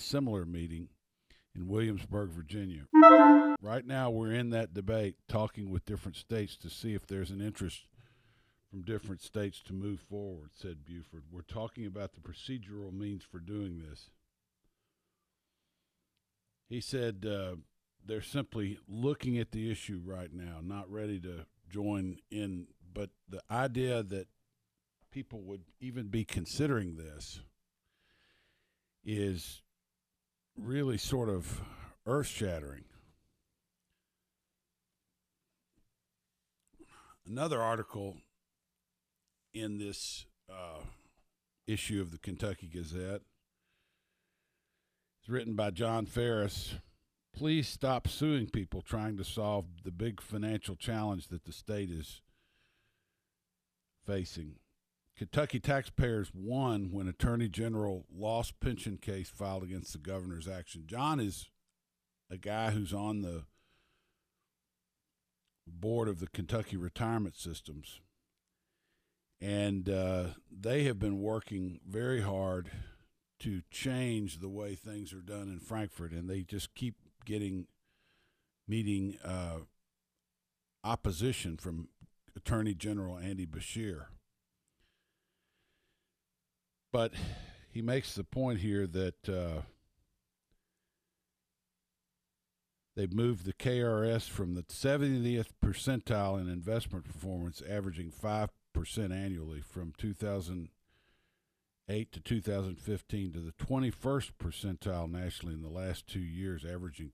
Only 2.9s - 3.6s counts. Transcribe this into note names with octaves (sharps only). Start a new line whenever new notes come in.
D#4
E5
C5
D4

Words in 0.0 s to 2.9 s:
similar meeting in Williamsburg, Virginia.